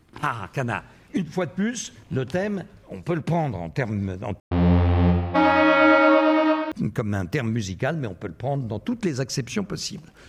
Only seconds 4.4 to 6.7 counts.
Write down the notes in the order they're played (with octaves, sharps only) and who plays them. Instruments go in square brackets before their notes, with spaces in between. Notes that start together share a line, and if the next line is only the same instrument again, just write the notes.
[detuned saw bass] F2
[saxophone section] C#4 [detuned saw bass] D#4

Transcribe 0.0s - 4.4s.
Ah, canard. Une fois de plus, le thème, on peut le prendre en termes,